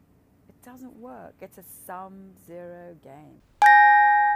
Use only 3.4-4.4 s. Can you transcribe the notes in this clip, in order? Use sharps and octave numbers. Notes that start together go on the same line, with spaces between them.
G#5 G6 A#6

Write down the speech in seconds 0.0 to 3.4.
It doesn't work. It's a sum zero game.